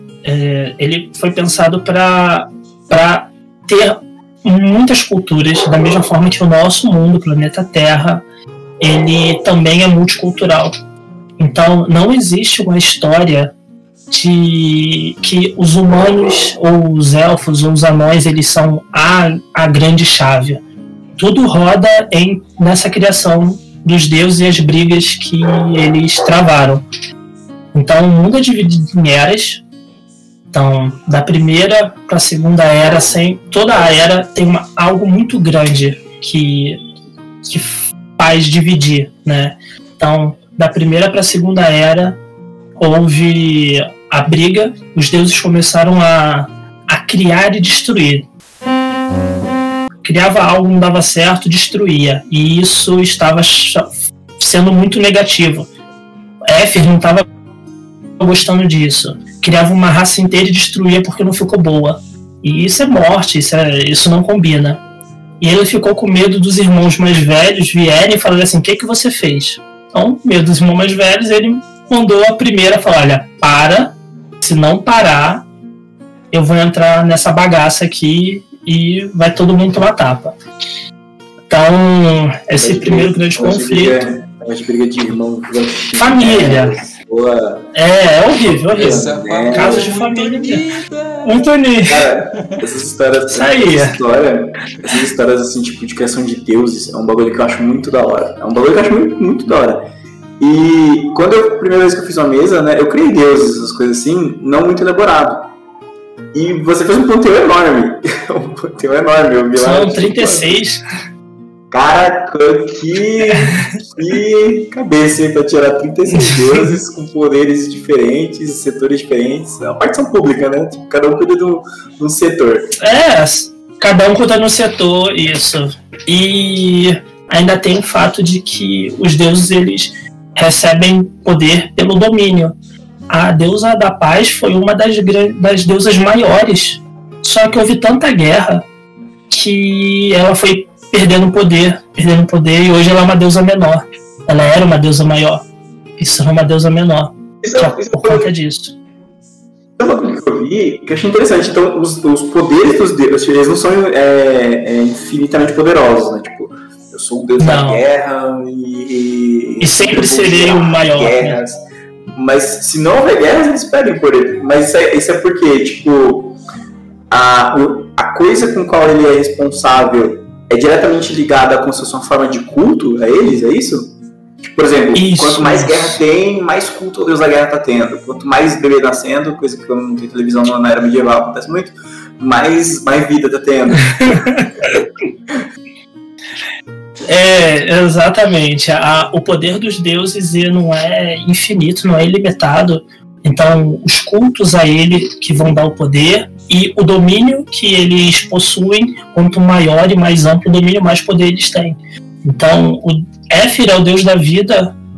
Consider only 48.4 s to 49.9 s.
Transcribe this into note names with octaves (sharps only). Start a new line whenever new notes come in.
C4
F#2
C4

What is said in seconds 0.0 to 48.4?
é, ele foi pensado para ter muitas culturas, da mesma forma que o nosso mundo, o planeta Terra, ele também é multicultural. Então, não existe uma história de que os humanos ou os elfos ou os anões eles são a, a grande chave. Tudo roda em nessa criação dos deuses e as brigas que eles travaram. Então, o mundo é dividido em eras, então, da primeira para a segunda era, sem toda a era tem uma, algo muito grande que, que faz dividir, né? Então, da primeira para a segunda era houve a briga, os deuses começaram a, a criar e destruir.